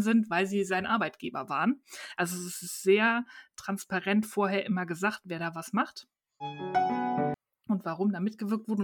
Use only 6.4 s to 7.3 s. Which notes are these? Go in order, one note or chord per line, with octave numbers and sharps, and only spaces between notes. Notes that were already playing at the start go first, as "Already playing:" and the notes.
Already playing: D3 G#5
F#3
F#5
B3
D3